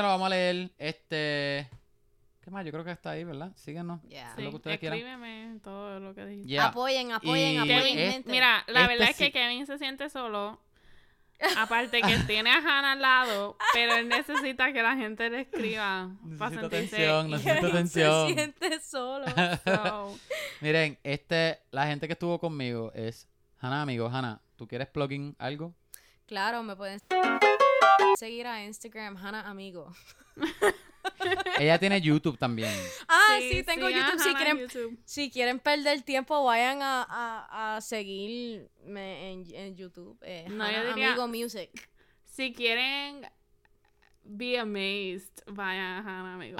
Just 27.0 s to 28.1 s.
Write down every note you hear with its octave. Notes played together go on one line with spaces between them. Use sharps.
F#4
A#3 C#4 F#4
G#4 C5 F5 A5
C5 C#5
E5 F5 G5 D6
G4 G#5 A5 B5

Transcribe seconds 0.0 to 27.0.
lo vamos a leer. Este. ¿Qué más? Yo creo que está ahí, ¿verdad? Síguenos. Yeah. lo que ustedes quieran. escríbeme todo lo que dijiste. Apoyen, apoyen, Y- apoyen, Kevin, es- gente. Mira, la Este verdad es que Kevin se siente solo. Aparte que tiene a Hannah al lado, pero él necesita que la gente le escriba Necesito atención, necesito atención. se siente solo. so, Miren, este, la gente que estuvo conmigo es Hanna, amigo. Hanna, ¿tú quieres plugin algo? Claro, me pueden